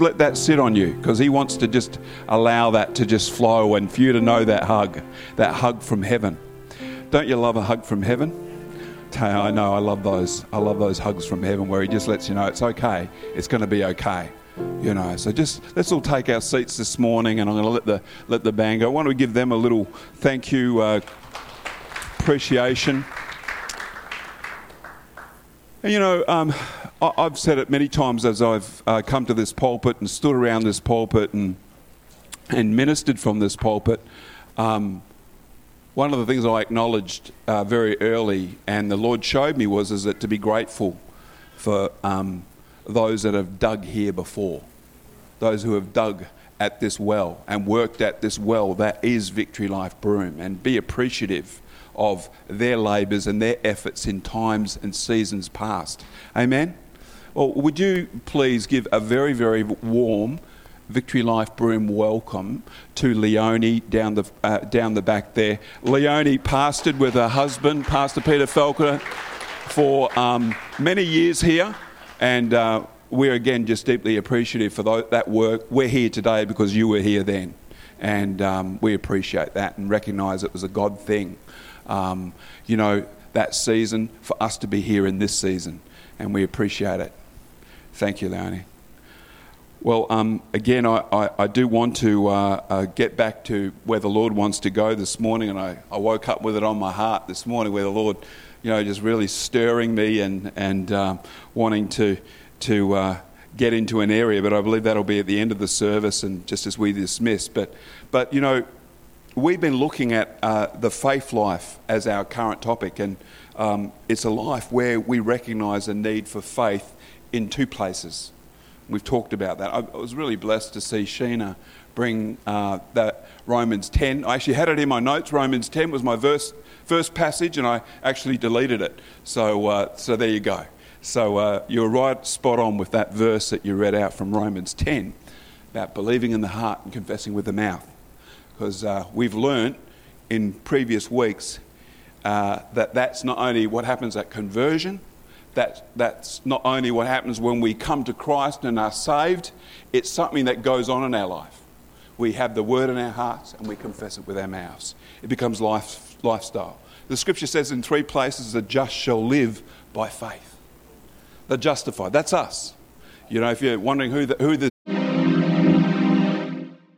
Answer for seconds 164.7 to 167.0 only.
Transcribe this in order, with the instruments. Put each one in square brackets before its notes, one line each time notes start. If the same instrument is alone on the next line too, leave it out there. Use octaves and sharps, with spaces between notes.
[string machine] E3 F3 G3 C4 D#4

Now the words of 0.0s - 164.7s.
let that sit on you because He wants to just allow that to just flow and for you to know that hug, that hug from heaven. Don't you love a hug from heaven? I know, I love those. I love those hugs from heaven where He just lets you know it's okay, it's going to be okay. You know, so just let's all take our seats this morning, and I'm going to let the let the band go. Why don't we give them a little thank you, uh, appreciation? And, you know, um, I, have said it many times as I've uh, come to this pulpit and stood around this pulpit and and ministered from this pulpit. Um, one of the things I acknowledged uh, very early, and the Lord showed me, was is that to be grateful for um, those that have dug here before, those who have dug at this well and worked at this well that is Victory Life Broome, and be appreciative of their labours and their efforts in times and seasons past. Amen? Well, would you please give a very, very warm Victory Life Broome welcome to Leonie down the, uh, down the back there. Leonie pastored with her husband, Pastor Peter Falconer, for um, many years here. And uh, we're again just deeply appreciative for that work. We're here today because you were here then. And um, we appreciate that and recognise it was a God thing. Um, you know, that season for us to be here in this season. And we appreciate it. Thank you, Leonie. Well, um, again, I, I, I, do want to uh, uh, get back to where the Lord wants to go this morning, and I, I woke up with it on my heart this morning, where the Lord you know, just really stirring me and, and um, wanting to, to uh, get into an area. But I believe that'll be at the end of the service and just as we dismiss. But, but you know, we've been looking at uh, the faith life as our current topic, and um, it's a life where we recognize a need for faith in two places. We've talked about that. I was really blessed to see Sheena bring uh, that Romans 10. I actually had it in my notes. Romans 10 was my verse, first passage, and I actually deleted it. So, uh, so there you go. So uh, you're right, spot on with that verse that you read out from Romans 10 about believing in the heart and confessing with the mouth. Because uh, we've learned in previous weeks uh, that that's not only what happens at conversion, that, that's not only what happens when we come to Christ and are saved, it's something that goes on in our life. We have the word in our hearts and we confess it with our mouths. It becomes life, lifestyle. The scripture says in three places, the just shall live by faith. The justified, that's us. You know, if you're wondering who the, who the